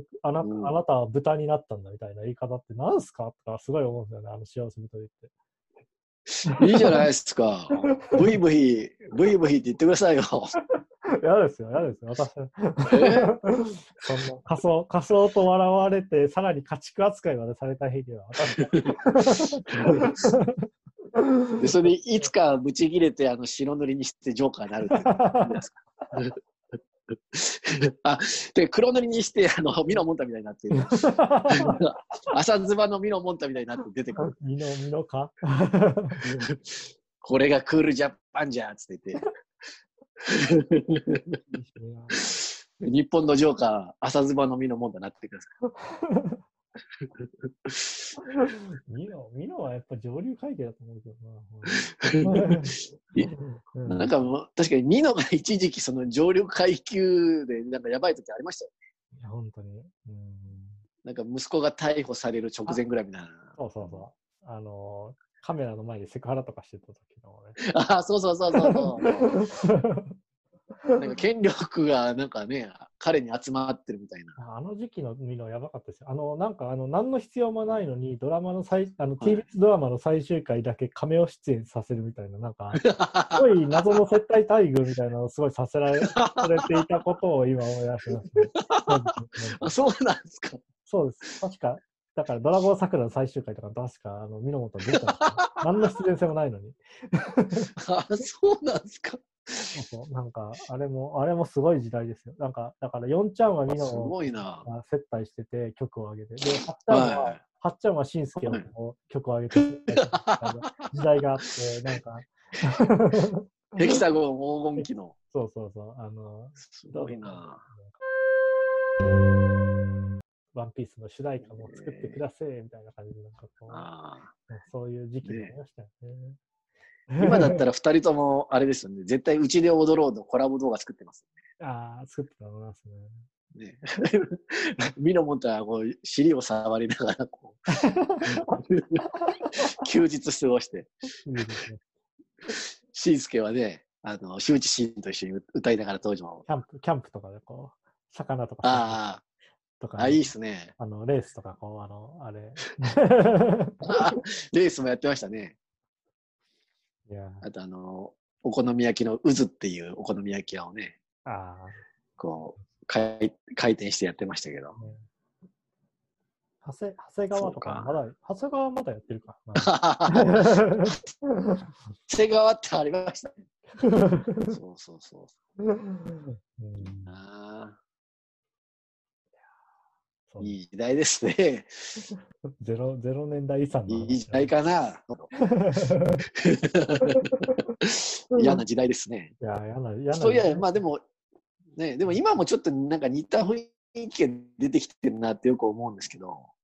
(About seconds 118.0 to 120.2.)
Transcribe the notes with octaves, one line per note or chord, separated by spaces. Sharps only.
C5
G2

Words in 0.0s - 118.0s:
あなうんあなたは豚になったんだみたいな言い方って何すか？とかすごい思うんですよね、あの幸せ太りって。いいじゃないですか。ブイブイ、ブイブイって言ってくださいよ。嫌ですよ、嫌ですよ、私。そんな仮想、仮想と笑われて、さらに家畜扱いまでされた日には、私。でそれでいつかブチ切れて、あの、白塗りにしてジョーカーになるって。あ、で、黒塗りにして、あの、ミノモンタみたいになってる。朝ズバのミノモンタみたいになって出てくる。ミノ、ミノか？これがクールジャパンじゃんつって言って。日本のジョーカー、朝ズバのミノモンタになってください。ミノ、ミノはやっぱ上流階級だと思うけどな。なんかもう、確かにミノが一時期その上流階級でなんかやばい時ありましたよ。いや、本当に。うん、なんか息子が逮捕される直前ぐらいみたいな。そうそうそう。あのー、カメラの前でセクハラとかしてた時のね。ああ、そうそうそうそうそう。なんか権力がなんかね、彼に集まってるみたいな。あの時期の見のやばかったですよ。あの、なんか、あの、何の必要もないのに、ドラマの最、あの、TBS ドラマの最終回だけカメオ出演させるみたいな、なんか、すごい謎の接待待遇みたいなのをすごいさせられされていたことを今思い出しますね。あ、そうなんですか。そうです。確か、だから、ドラゴン桜の最終回とか、確か、あの、ミノモト出た何の必然性もないのに。あ、そうなんですか。そうそうなんか、あれも、あれもすごい時代ですよ。なんか、だから、4ちゃんはミノを 接待してて曲を上げて、で、8ちゃんは、はい、8ちゃんはしんすけを曲を上げて、時代があって、なんかヘキサゴン黄金期の。そうそうそう。あの、すごいな。